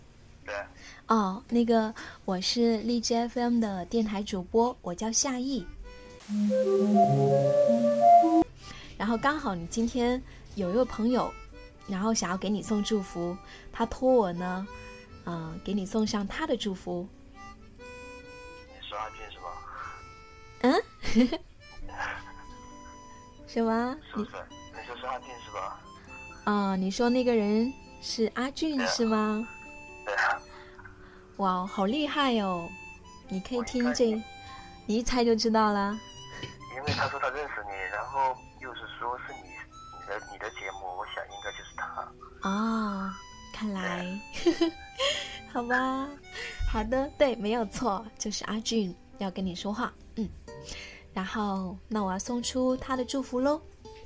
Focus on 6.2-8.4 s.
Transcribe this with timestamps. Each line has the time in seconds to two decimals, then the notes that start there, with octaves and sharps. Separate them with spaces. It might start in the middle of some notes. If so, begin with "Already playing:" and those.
6.29 G#3
6.49 C5
6.65 G4
6.79 G#3
6.95 F5
7.07 C#3
7.30 C#5
7.42 D5
7.68 A#3
7.82 D5
8.00 F5
8.22 E4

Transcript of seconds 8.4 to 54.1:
然后刚好你今天有一位朋友，然后想要给你送祝福，他托我呢，嗯、给你送上他的祝福。你是阿俊是吗？嗯，什么？你是不是？你就是阿俊是吧？啊、你说那个人是阿俊啊是吗？对啊，哇，好厉害哦！你可以听这，你一猜就知道了。因为他说他认识你，然后又是说是你你的你的节目，我想应该就是他。哦，看来，好吧，好的，对，没有错，就是阿俊要跟你说话，嗯，然后那我要送出他的祝福喽。